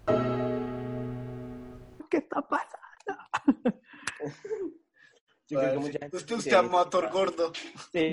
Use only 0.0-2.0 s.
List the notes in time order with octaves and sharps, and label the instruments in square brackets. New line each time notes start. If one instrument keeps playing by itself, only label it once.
[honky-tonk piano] B2 A3 G#4 D#5 E6